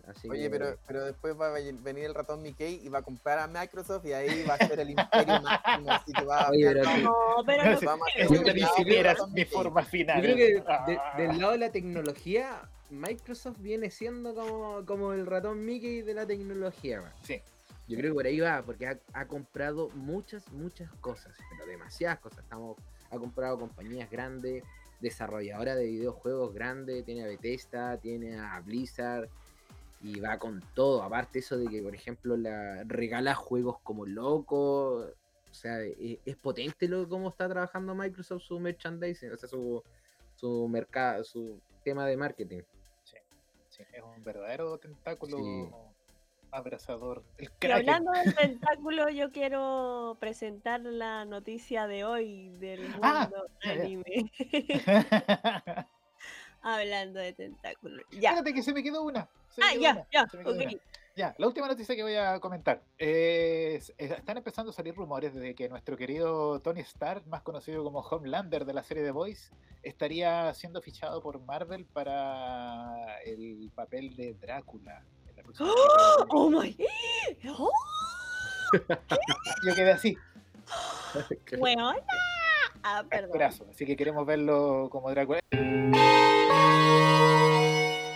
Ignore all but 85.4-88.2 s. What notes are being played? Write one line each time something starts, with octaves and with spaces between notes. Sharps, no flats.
C3 G#4
D#4 A#4 C5 A5
D#3 D#4 C#5 B5
F#5